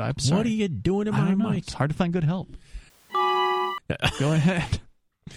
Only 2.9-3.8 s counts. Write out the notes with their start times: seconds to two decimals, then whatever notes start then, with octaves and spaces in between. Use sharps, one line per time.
3.15 F#4 G#5 B5 D6